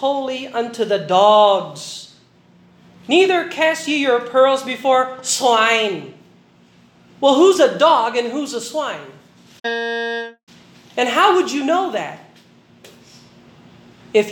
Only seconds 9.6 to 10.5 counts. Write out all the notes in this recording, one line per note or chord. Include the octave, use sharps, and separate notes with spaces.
A#3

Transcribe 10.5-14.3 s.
And how would you know that if